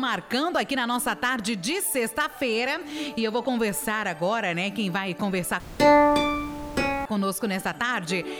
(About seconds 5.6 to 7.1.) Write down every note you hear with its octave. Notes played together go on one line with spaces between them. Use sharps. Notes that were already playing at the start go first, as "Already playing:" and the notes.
D4
D6
C#4